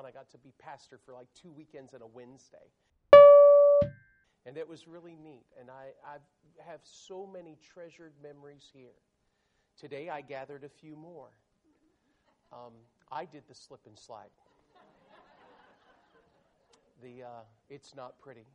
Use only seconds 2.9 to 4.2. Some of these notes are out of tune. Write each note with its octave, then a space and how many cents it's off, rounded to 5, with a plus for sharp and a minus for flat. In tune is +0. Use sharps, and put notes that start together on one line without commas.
D5 -35